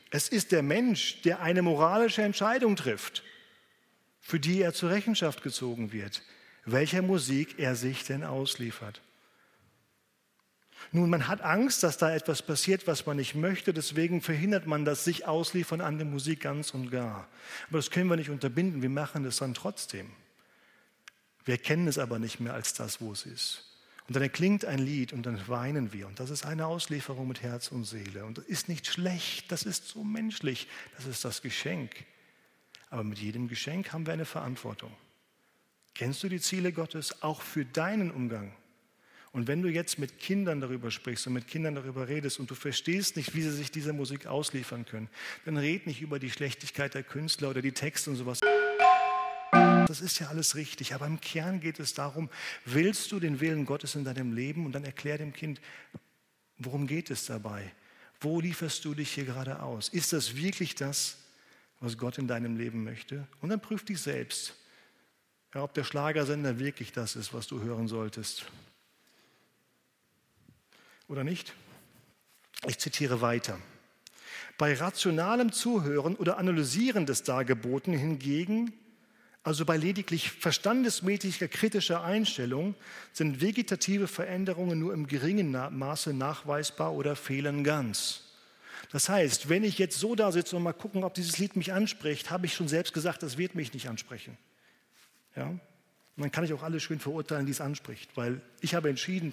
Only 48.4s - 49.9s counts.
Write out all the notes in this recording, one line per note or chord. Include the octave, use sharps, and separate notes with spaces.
G#4 F5
F5 F#5 C6
F3 A#3 F4 F5 G5